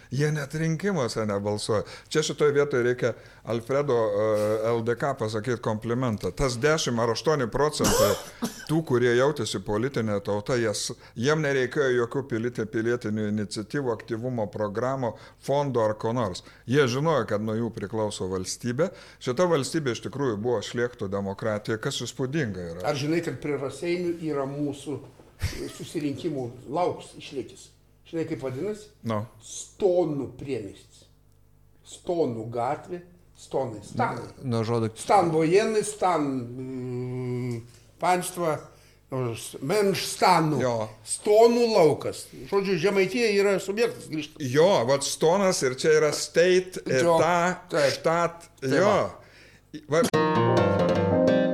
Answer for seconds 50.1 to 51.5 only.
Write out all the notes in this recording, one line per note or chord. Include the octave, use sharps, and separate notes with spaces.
D#3 F3
A#2
D#4 G4 C5
G2
F2 F3
F2
G2
C4 D#4 C5
G3